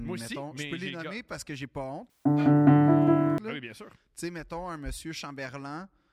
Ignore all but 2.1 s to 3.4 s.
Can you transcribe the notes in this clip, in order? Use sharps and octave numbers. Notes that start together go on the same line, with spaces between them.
D3
D3
D3
E4
E4